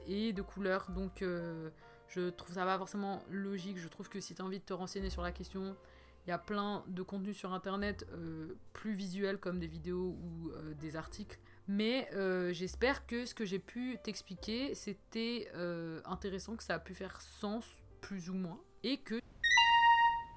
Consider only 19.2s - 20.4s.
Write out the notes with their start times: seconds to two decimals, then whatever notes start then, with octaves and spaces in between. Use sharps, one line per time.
19.44 A#6
19.50 B6
19.57 A#5